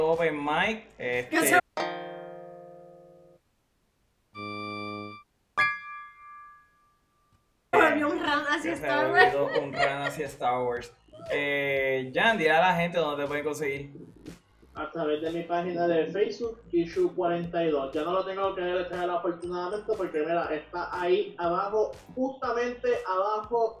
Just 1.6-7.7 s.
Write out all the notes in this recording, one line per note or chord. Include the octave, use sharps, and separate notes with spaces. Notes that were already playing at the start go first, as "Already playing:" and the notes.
D#3 F3
G#2 D6
D6 G#6 C7 D7